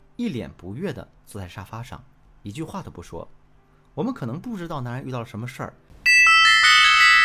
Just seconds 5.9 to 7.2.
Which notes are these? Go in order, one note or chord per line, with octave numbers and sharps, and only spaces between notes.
B6 E7
E6
A6 A#6 C7
D#6 F#6 A#6 C#7 G7
G#6
B6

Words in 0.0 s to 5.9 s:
一脸不悦地坐在沙发上，一句话都不说。我们可能不知道男人遇到了什么事儿，